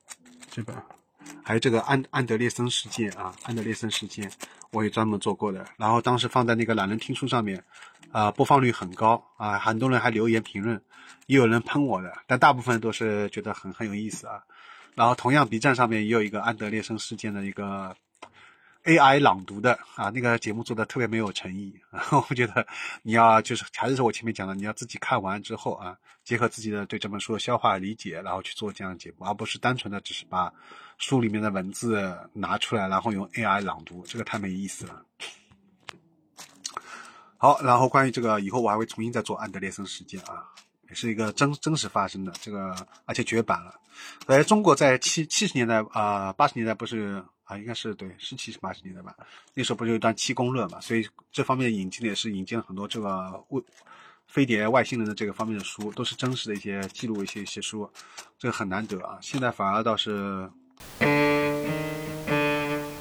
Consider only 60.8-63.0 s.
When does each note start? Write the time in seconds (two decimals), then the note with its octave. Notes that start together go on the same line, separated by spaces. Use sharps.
61.00 D3
61.63 D#3
62.27 D3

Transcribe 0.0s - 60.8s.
这本，还有这个安安德烈森事件啊，安德烈森事件，我也专门做过的，然后当时放在那个懒人听书上面，啊，播放率很高啊，很多人还留言评论。也有人喷我的，但大部分都是觉得很很有意思啊。然后同样，B 站上面也有一个安德烈森事件的一个 AI 朗读的啊，那个节目做的特别没有诚意。然后我觉得你要就是还是我前面讲的，你要自己看完之后啊，结合自己的对这本书的消化理解，然后去做这样的节目，而不是单纯的只是把 书里面的文字拿出来，然后用 AI 朗读，这个太没意思了。好，然后关于这个以后我还会重新再做安德烈森事件啊。也是一个真真实发生的这个，而且绝版了。在中国在七七十年代啊八十年代不是啊应该是对是七十八十年代吧，那时候不是有一段七公论嘛，所以这方面引进的也是引进了很多这个未飞碟外星人的这个方面的书，都是真实的一些记录一些一些书，这个很难得啊。现在反而倒是